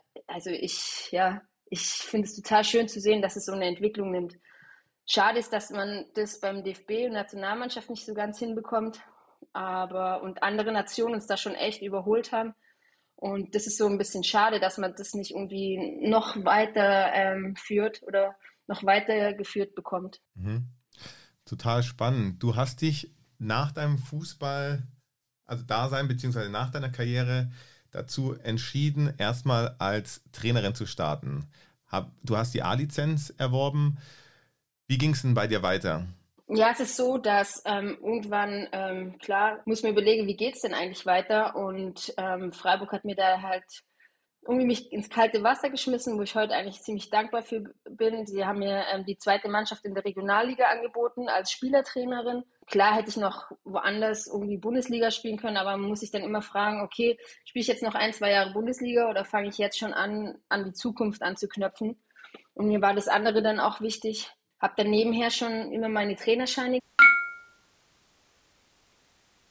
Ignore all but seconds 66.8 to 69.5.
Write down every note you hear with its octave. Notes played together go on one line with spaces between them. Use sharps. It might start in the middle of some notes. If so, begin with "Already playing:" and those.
F6 C#7